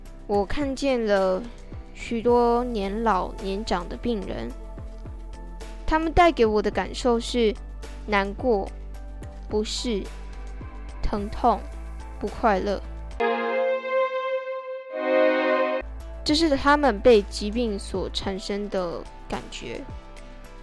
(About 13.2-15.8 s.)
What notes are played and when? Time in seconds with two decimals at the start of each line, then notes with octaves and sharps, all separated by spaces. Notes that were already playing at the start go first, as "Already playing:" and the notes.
Already playing: A#3 F4 G#4
13.29 C5
14.95 C4 D#4 F#4 C5 D#5